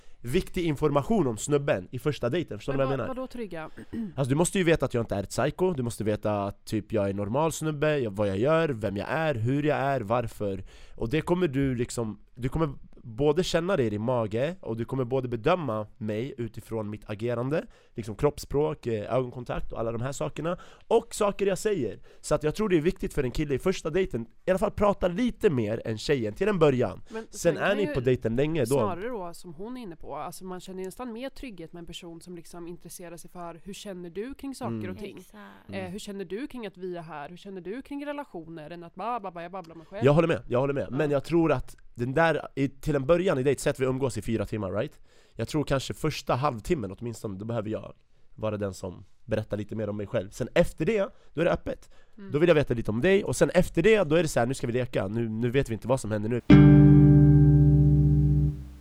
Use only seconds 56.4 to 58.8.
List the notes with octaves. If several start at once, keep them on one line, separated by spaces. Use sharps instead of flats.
C2 D3 G3 D4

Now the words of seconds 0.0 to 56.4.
viktig information om snubben i första dejten, förstår du vad jag menar? vadå trygga? Alltså du måste ju veta att jag inte är ett psycho, du måste veta att typ jag är normal snubbe, vad jag gör, vem jag är, hur jag är, varför Och det kommer du liksom, du kommer både känna det i din mage och du kommer både bedöma mig utifrån mitt agerande Liksom kroppsspråk, eh, ögonkontakt och alla de här sakerna Och saker jag säger Så att jag tror det är viktigt för en kille i första dejten, i alla fall prata lite mer än tjejen till en början Men Sen är ni på dejten länge då Snarare då som hon är inne på, alltså man känner nästan mer trygghet med en person som liksom intresserar sig för hur känner du kring saker Mm. och ting? Exakt. Eh, hur känner du kring att vi är här? Hur känner du kring relationer? Än att bara, bara jag babblar mig själv. Jag håller med, jag håller med. Men Ja. jag tror att den där, till en början i dejt, säg att vi umgås i fyra timmar right? Jag tror kanske första halvtimmen åtminstone, då behöver jag vara den som berättar lite mer om mig själv. Sen efter det, då är det öppet. Mm. Då vill jag veta lite om dig, och sen efter det, då är det så här, nu ska vi leka, nu, nu vet vi inte vad som händer, nu är